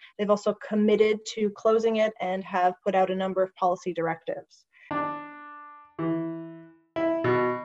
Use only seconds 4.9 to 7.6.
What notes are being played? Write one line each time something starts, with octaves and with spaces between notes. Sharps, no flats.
D4
E3
E4
B2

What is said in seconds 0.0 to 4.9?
they've also committed to closing it and have put out a number of policy directives.